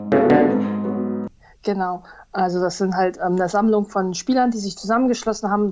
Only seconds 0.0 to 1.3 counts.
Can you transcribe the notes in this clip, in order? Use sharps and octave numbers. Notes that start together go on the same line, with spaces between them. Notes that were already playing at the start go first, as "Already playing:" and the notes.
Already playing: G#2
A2 C#3 F#3 B3 F#4 A4
B2 D3
G#2
F#3 B3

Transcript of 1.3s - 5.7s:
Genau. Also das sind halt ähm, eine Sammlung von Spielern, die sich zusammengeschlossen haben.